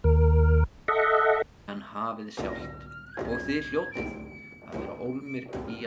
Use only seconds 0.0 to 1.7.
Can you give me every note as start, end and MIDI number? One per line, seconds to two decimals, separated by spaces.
0.04 0.64 39
0.04 0.64 70
0.88 1.42 69
0.88 1.42 75
0.88 1.42 76
0.88 1.42 78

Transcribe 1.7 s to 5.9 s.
en hafið sjálft. Og þið hljótið að vera ólmir í